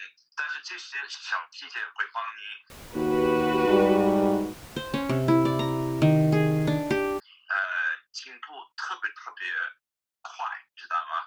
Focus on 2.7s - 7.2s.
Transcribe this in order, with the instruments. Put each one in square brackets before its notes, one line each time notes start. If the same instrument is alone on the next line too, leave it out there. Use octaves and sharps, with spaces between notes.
[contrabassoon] D#2 [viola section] F#4 G4 B4
[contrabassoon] G#2 [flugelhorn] G3
[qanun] C5
C#4
C3
E4
D5
A#5
D#3
G#4
D4
G4